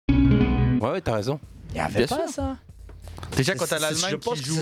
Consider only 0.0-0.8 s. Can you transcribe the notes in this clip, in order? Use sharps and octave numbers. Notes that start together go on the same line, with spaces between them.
B1 C#4
B2
G#3
B1 B3
B2